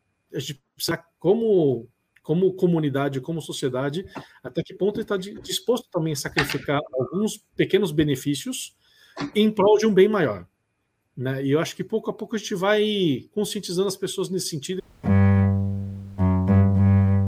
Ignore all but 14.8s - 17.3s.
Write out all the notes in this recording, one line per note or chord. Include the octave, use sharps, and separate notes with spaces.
G2
F#2
G2
G2